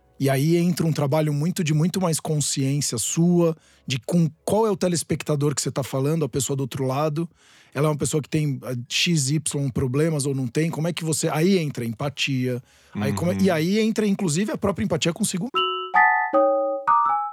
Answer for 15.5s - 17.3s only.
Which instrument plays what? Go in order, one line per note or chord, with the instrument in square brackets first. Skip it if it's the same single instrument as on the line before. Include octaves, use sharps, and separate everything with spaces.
[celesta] F#4 E6 F7 F#7
F#5 G#5 A5 D#6 A6 B6
D#4 C#5 G5 D#6
A#5 D6 D#6 F#6
G#5 E6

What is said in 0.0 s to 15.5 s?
E aí entra um trabalho muito de muito mais consciência sua, de com qual é o telespectador que você está falando, a pessoa do outro lado. Ela é uma pessoa que tem ah, XY problemas ou não tem. Como é que você. Aí entra empatia. Aí é... E uhum. aí entra, inclusive, a própria empatia consigo